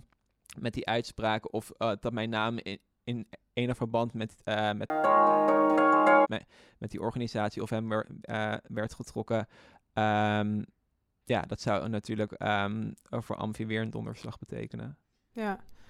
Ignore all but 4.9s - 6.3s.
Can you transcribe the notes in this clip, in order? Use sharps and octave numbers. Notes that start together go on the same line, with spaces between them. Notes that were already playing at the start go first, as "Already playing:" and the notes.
Already playing: D#3 D#4 F5
G#3 A#4 C#5
D#3
D#4 A#4 C#5
D#3
C#5 F5
G#3
C#5 F5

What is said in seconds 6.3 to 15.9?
mij, met die organisatie of hem uh, werd getrokken. Um, ja, dat zou natuurlijk um, voor Amfi weer een donderslag betekenen. Ja,